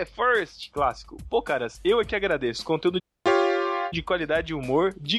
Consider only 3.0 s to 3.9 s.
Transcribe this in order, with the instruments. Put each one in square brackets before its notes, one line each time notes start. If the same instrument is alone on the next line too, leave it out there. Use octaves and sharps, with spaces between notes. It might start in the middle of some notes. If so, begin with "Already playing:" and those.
[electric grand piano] F4 G4 C#5 F5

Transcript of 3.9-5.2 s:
de qualidade e humor de